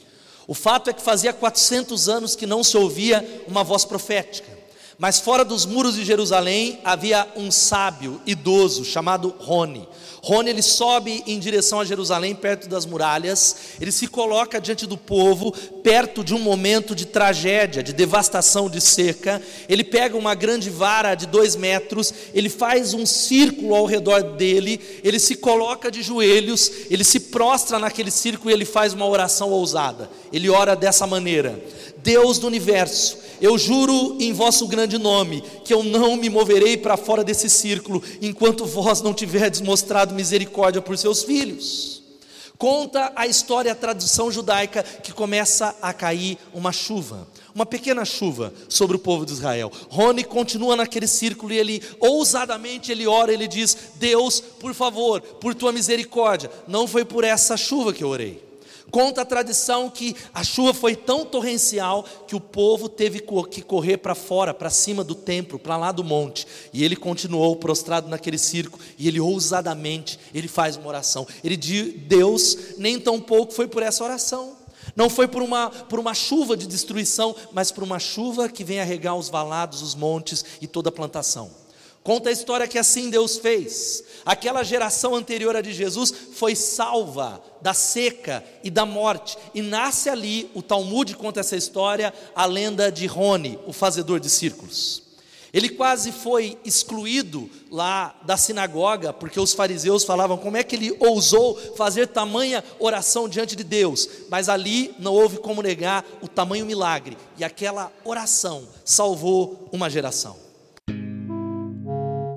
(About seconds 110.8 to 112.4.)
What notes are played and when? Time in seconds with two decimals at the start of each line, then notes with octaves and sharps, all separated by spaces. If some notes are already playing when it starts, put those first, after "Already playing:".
110.88 G#2 C3 G#3
111.28 E4
111.82 C#3